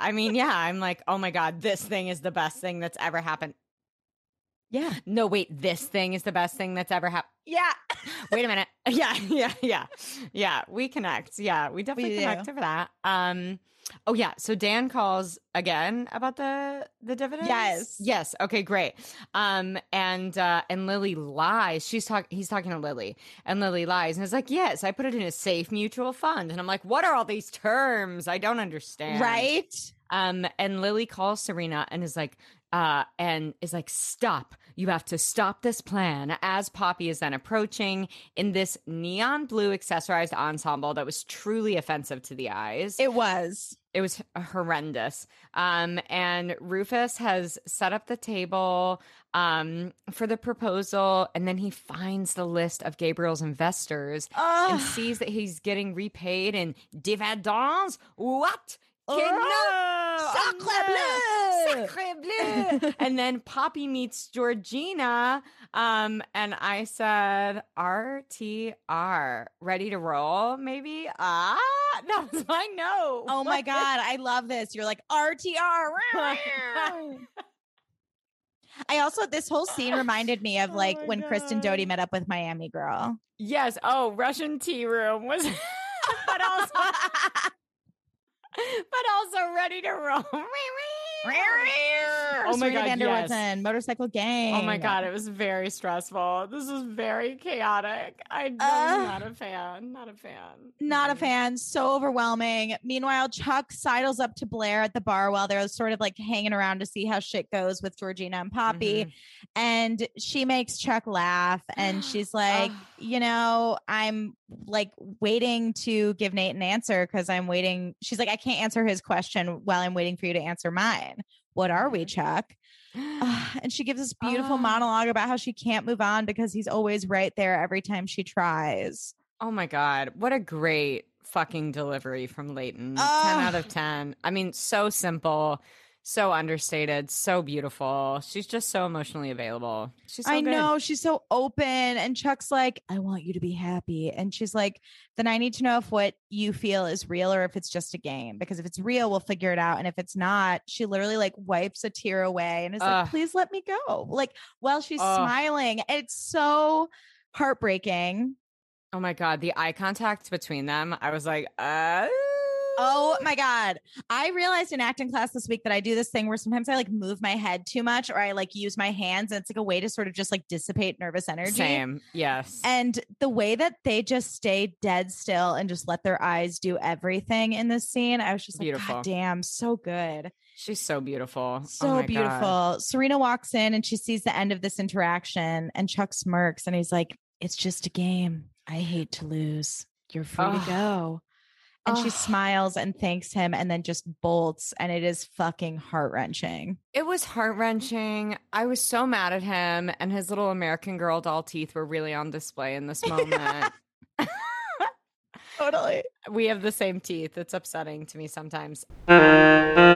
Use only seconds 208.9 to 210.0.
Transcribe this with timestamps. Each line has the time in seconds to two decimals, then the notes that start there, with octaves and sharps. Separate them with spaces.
209.09 F3
209.19 D#3
209.76 F3